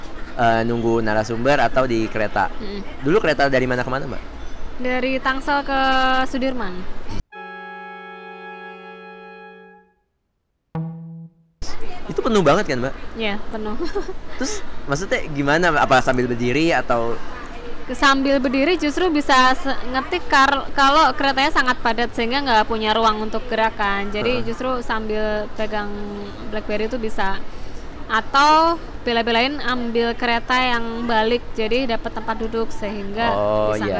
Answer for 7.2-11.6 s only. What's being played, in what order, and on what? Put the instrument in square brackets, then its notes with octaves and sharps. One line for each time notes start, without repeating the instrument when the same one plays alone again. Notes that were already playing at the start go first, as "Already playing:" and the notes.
[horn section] F#3 G4 A4 G#5
[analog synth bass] E3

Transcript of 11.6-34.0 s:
Itu penuh banget kan Mbak? Ya penuh. Terus maksudnya gimana? Apa sambil berdiri atau sambil berdiri justru bisa ngetik kar- kalau keretanya sangat padat sehingga nggak punya ruang untuk gerakan jadi Heeh. justru sambil pegang BlackBerry itu bisa atau bela-belain ambil kereta yang balik jadi dapat tempat duduk sehingga Oh bisa iya.